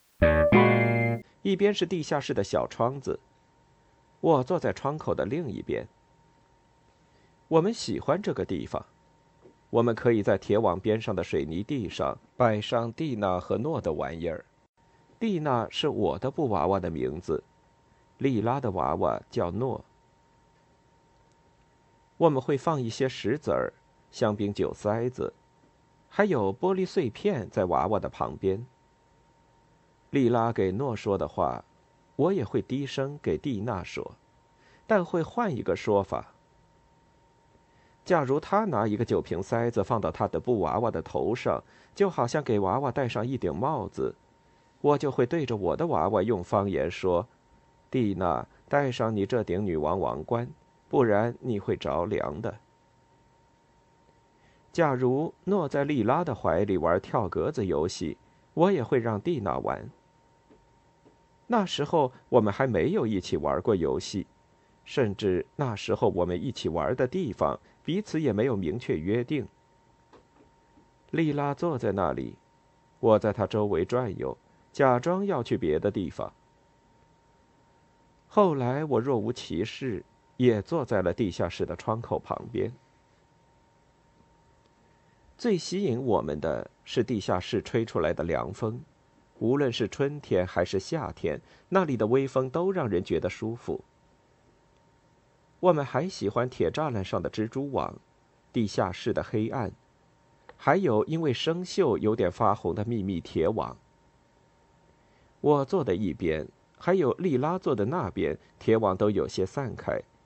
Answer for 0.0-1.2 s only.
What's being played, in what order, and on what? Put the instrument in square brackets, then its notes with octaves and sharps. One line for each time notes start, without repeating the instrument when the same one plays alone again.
[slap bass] D#2 [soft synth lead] D5
[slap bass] A#2 [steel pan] G#3 F#4 B5 [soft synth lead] C7